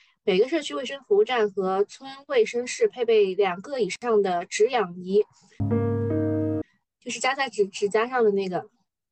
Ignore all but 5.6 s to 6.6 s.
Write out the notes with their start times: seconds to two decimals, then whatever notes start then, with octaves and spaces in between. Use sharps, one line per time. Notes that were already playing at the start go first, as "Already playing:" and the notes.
Already playing: G#2 C#3
5.71 A#3
6.10 D#4